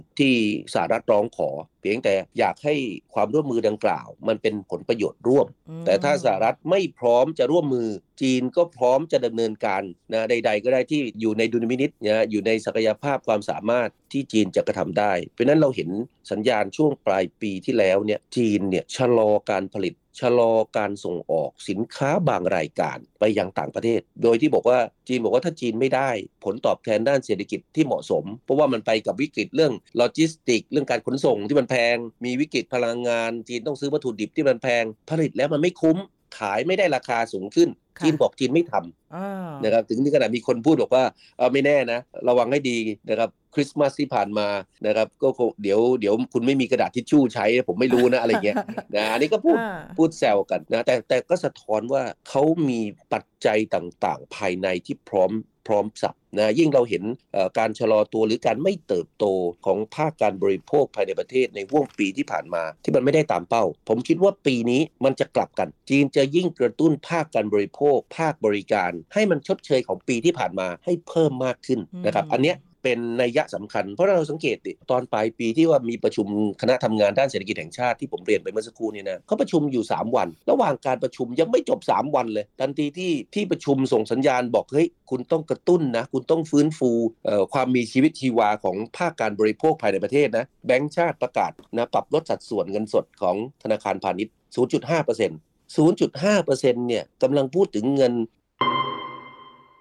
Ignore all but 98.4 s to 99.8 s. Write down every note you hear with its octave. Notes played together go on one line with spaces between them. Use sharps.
C6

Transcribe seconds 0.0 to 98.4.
ที่สหรัฐร้องขอเพียงแต่อยากให้ความร่วมมือดังกล่าว มันเป็นผลประโยชน์ร่วมแต่ถ้าสหรัฐไม่พร้อมจะร่วมมือจีนก็พร้อมจะดำเนินการนะใด ๆ ก็ได้ที่อยู่ในดุลมินิตนะอยู่ในศักยภาพความสามารถที่จีนจะกระทำได้ เพราะนั้นเราเห็นสัญญาณช่วงปลายปีที่แล้วเนี่ยจีนเนี่ยชะลอการผลิตชะลอการส่งออกสินค้าบางรายการไปยังต่างประเทศ โดยที่บอกว่าจีนบอกว่าถ้าจีนไม่ได้ผลตอบแทนด้านเศรษฐกิจที่เหมาะสม เพราะว่ามันไปกับวิกฤตเรื่องโลจิสติกส์ เรื่องการขนส่งที่มันแพง มีวิกฤตพลังงาน จีนต้องซื้อวัตถุดิบที่มันแพง ผลิตแล้วมันไม่คุ้มขายไม่ได้ราคาสูงขึ้นค่ะจีนบอกจีนไม่ทำอ่านะครับถึงที่ขนาดมีคนพูดบอกว่าเออไม่แน่นะ ระวังให้ดีนะครับคริสต์มาสที่ผ่านมานะครับก็คงเดี๋ยวเดี๋ยวคุณไม่มีกระดาษทิชชู่ใช้ ผมไม่รู้นะอะไรเงี้ยนะอันนี้ก็พูดอ่าพูดแซวกันนะแต่แต่ก็สะท้อนว่าเขามีปัจจัยต่างๆ ภายในที่พร้อมพ ร้อมสับนะยิ่งเราเห็นเอ่อการชะลอตัวหรือการไม่เติบโตของภาคการบริโภคภายในประเทศในห่วงปีที่ผ่านมา ที่มันไม่ได้ตามเป้า ผมคิดว่าปีนี้มันจะกลับกัน จีนจะยิ่งกระตุ้นภาคการบริโภค ภาคบริการ ให้มันชดเชยของปีที่ผ่านมาให้เพิ่มมากขึ้นนะครับอืมอันเนี้ย เป็นนัยยะสำคัญ เพราะเราสังเกตดิตอนปลายปีที่ว่ามีประชุม คณะทำงานด้านเศรษฐกิจแห่งชาติที่ผมเรียนไปเมื่อสักครู่นี้นะเขาประชุมอยู่ 3 วัน ระหว่างการประชุมยังไม่จบ 3 วันเลย ทันทีที่ที่ประชุมส่งสัญญาณบอกเฮ้ยคุณต้องกระตุ้นนะ คุณต้องฟื้นฟู ความมีชีวิตชีวาของภาคการบริโภคภายในประเทศนะแบงก์ชาติประกาศนะปรับลดสัดส่วนเงินสดของธนาคารพาณิชย์ 0.5% 0.5%เนี่ยกำลังพูดถึงเงิน